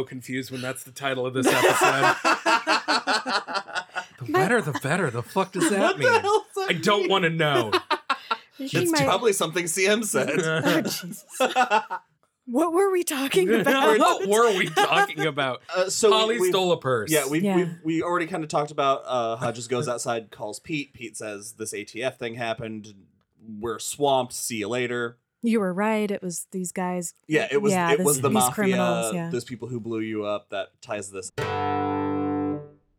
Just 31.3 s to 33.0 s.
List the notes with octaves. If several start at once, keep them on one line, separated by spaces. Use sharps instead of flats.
G2 D3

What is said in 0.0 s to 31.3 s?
confused when that's the title of this episode. the better, the better. The fuck does that What mean? the hell? does that I don't want to know. Making It's my- probably something CM said. Oh, Jesus. What were we talking about? what were we talking about? Uh, so we- Holly we've- stole a purse. Yeah, we Yeah. we we already kind of talked about. Uh, Hodges goes outside, calls Pete. Pete says this ATF thing happened. We're swamped. See you later. You were right. It was these guys. Yeah, it was Yeah, it this- was the these mafia, criminals, yeah. those people who blew you up. That ties this